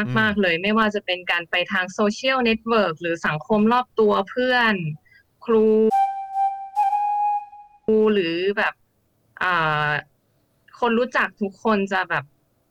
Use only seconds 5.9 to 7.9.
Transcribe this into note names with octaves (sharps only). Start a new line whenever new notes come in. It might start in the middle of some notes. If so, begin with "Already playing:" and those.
G5
G5
G#5
G5
G#5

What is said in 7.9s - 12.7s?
หรือแบบอ่าคนรู้จักทุกคนจะแบบ